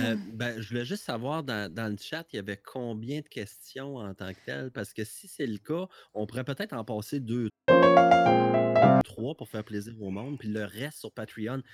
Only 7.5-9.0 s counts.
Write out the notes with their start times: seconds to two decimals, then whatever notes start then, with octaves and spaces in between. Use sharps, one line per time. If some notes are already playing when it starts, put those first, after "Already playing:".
7.68 F3 A#3 C#4 F4 C5
7.83 C#5
7.97 F5
8.11 F5
8.25 A#2 G#3 C4 G5
8.54 E5
8.76 E5
8.82 C3 G3 C4 F5